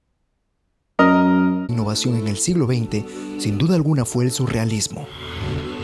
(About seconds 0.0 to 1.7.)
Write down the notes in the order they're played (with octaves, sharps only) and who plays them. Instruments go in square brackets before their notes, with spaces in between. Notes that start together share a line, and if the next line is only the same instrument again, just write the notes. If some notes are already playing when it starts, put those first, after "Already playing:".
[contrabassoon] F#2 [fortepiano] A#4 D#5 A#5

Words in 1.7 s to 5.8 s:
innovación en el siglo XX, sin duda alguna, fue el surrealismo.